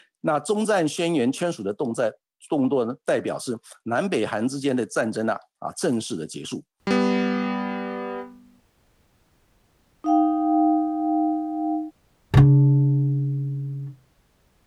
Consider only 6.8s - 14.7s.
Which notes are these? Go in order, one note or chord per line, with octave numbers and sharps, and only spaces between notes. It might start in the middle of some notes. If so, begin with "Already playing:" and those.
G3 B3
D#4 F5 G5
C#3 D4